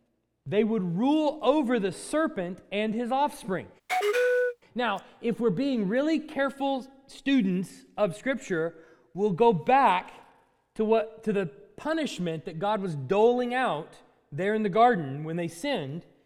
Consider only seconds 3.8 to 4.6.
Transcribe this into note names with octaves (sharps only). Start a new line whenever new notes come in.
F#5
G#4
B4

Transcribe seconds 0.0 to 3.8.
they would rule over the serpent and his offspring.